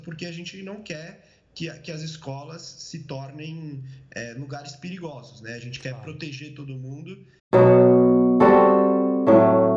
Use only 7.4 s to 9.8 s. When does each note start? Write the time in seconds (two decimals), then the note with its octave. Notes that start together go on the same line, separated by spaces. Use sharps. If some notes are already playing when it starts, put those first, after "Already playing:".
7.53 B2 F#3 B3 F#4
8.40 G3 C4 F#4 A4
9.27 A2 F#3 A3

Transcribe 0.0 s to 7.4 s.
porque a gente não quer que, que as escolas se tornem é, lugares perigosos. Né? A gente quer claro. proteger todo mundo